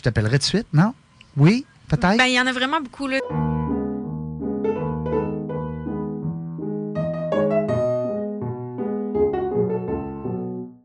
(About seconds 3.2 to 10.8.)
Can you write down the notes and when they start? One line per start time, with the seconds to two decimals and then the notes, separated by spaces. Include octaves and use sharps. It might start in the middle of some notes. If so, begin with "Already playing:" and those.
Already playing: B4
3.29 D#2
3.67 C#3 G#3 B3
4.03 D#2
4.39 C#3 G#3 B3
4.64 A4
4.76 D#2 B4
5.06 B4
5.12 D#3 G#3 B3 A4
5.49 D#2 B4
5.86 D#3 G#3 B3
6.22 E2
6.58 D#3 G#3
6.95 E2 D#5
7.14 D#5
7.32 D#3 G#3 C#5
7.50 E5
7.68 B2 D#5
8.05 G#3 B3
8.41 B2
8.78 G#3 B3
9.15 C#2 G#4
9.33 F#4
9.51 B2 F#3 B3 G#4
9.70 A4
9.88 C#2 A4
10.24 B2 F#3 B3